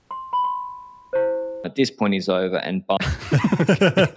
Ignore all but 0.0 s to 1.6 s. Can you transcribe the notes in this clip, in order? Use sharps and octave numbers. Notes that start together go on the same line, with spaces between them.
C6
B5
C6
E4 G4 C5